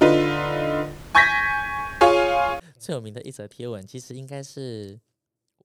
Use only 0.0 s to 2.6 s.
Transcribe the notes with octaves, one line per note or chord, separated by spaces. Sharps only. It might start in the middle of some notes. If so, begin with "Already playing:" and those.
D3 D#4 F4 B4
G#5 C#6 G6 G#6 A#6 B6
F4 G#4 C#5 F5 G#5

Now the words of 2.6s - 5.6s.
最有名的一则贴文，其实应该是